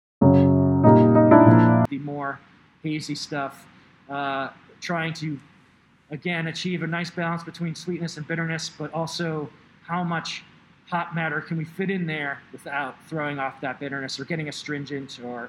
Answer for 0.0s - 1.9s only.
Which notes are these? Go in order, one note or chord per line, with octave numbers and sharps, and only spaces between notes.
F#2 C#3 F#3
A#2 G3 A#3 D#4
D#4
D4 E4
A#2 F3 A#3